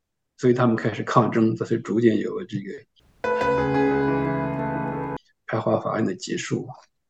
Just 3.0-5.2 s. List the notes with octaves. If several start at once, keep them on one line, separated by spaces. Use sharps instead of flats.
A3 B4
C#2 B4
C#2 G#4
C#3 G#4
C#2
E3
E3
A3
A3
E3
A3